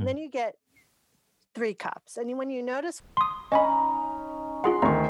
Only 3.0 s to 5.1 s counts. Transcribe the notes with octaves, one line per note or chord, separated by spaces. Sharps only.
C6 D#6
C#4 D#4 D#5 G#5 B5
F4 G#4 F#5 C6
D2 D#3 A#5 C#6